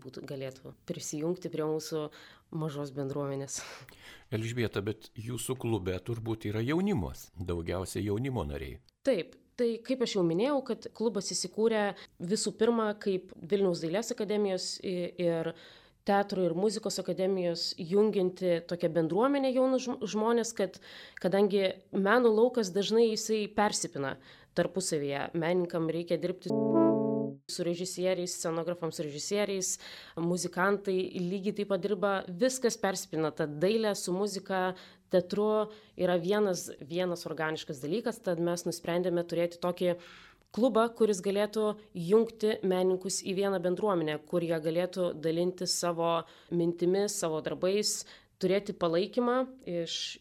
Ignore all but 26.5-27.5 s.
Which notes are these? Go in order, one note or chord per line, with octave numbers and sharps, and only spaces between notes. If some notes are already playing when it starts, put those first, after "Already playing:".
Already playing: C#3 A3
E4